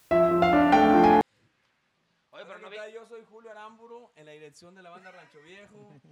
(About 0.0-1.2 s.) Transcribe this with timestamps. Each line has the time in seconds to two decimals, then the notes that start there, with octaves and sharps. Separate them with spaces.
0.11 F3 E5
0.31 F3
0.42 F5
0.53 D4
0.72 A3 G5
0.93 F3
1.04 G#5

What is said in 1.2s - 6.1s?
Oye, pero no vi. Yo soy Julio Aramburu, en la dirección de la banda Rancho Viejo,